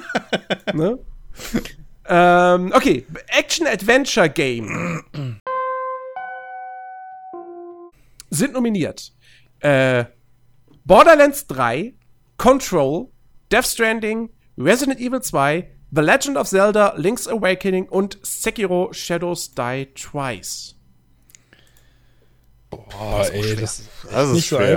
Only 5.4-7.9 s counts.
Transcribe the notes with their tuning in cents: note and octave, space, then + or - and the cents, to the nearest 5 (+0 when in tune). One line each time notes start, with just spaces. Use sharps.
C5 -15
F#5 +25
F4 -10